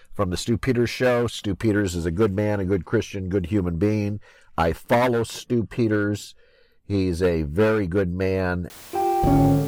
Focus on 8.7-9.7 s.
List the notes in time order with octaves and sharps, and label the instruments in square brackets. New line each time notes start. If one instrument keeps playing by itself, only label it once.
[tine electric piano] F4 G4 G5
[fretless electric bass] G#1 C#4 [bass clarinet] D3